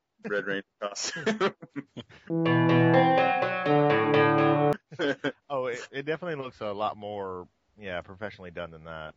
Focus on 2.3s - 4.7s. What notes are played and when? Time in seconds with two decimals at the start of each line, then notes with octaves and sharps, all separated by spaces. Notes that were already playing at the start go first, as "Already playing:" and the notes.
Already playing: E3
2.46 B2
2.69 B2
2.94 C4
3.18 F#3
3.42 F#3
3.66 D3 F#3
3.90 A2
4.02 D3
4.14 A2
4.38 F#3